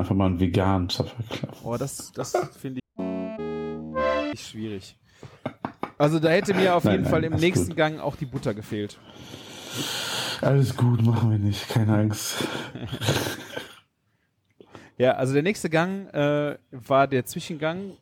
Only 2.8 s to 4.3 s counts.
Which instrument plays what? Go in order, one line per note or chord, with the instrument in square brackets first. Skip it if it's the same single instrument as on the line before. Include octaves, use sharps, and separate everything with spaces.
[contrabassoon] F#2 [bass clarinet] A3
[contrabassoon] D#2 [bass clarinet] G#4
[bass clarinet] D2 [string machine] D4 E5 [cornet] C5